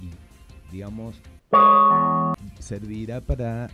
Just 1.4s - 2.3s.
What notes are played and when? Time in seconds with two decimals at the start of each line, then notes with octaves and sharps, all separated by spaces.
1.53 G#3 C#5
1.90 E2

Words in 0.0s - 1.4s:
digamos,